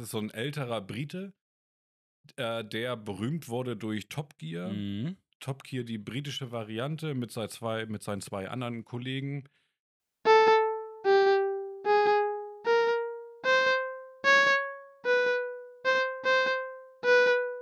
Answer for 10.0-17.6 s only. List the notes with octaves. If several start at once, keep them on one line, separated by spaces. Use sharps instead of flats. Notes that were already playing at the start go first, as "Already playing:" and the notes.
A4
G4
G#4
A#4
C5
C#5
B4
C5
C5
B4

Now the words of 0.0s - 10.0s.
ist so ein älterer Brite, äh, der berühmt wurde durch Top Gear. Mhm. Top Gear die britische Variante mit, zwei, mit seinen zwei anderen Kollegen.